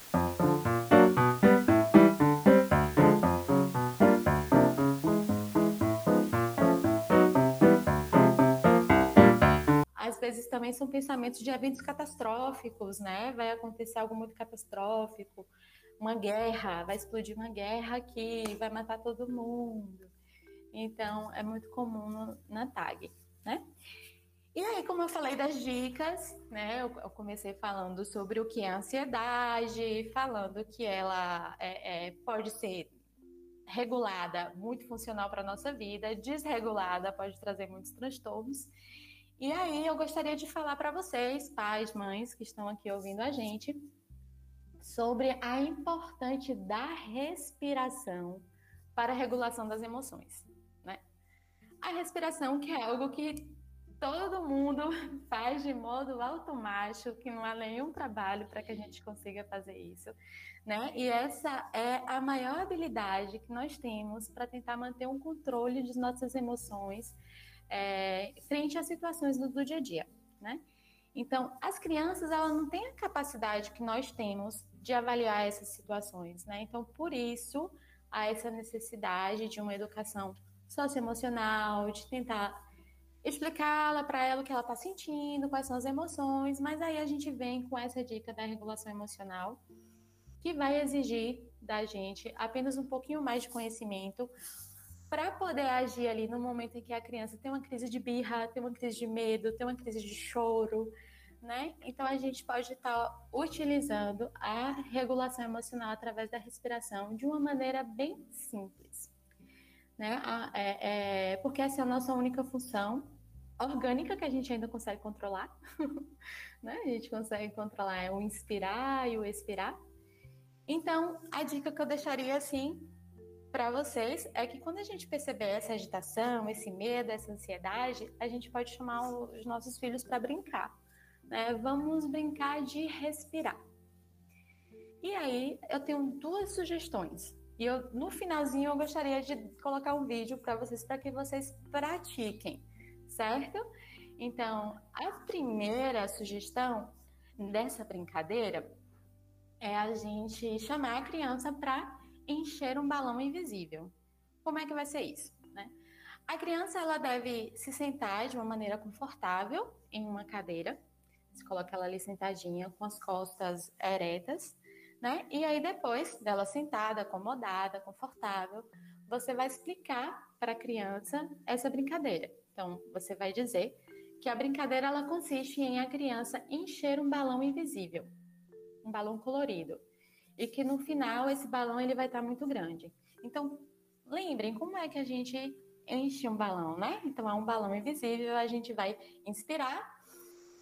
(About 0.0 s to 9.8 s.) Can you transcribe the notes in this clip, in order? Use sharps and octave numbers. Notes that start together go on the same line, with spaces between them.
F2
D3 F3
A#2
F#3 A#3 D4 F#4
B2
G3 B3
A2
E3 G3
D3
G3 C4
D2
D3 F3 G#3
F2
C#3 F#3
B2
G3 A#3 D4 F4
D2
C3 F3 A#3 D4
C#3
E3 G#3
G#2
E3 G#3
A2
F3 G#3 B3 D#4
A#2
F3 A3 C#4
A2
F#3 B3 D#4 F#4
C3
E3 G3 B3
D2
C3 F3 G#3
C3
F3 A#3
C2
A#2 G3 A#3 D4
D2
D3